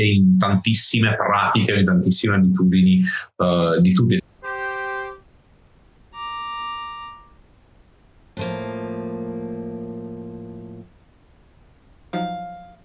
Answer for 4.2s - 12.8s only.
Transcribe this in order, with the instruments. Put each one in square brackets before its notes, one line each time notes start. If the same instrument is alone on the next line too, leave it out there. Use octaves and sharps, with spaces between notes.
[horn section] G4 [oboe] C5
[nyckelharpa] A#5 D6
[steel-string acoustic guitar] A2 F3 A#3
[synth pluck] F3 F#3 D#4 [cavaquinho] F5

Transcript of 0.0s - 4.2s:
in tantissime pratiche, in tantissime abitudini uh, di tutti.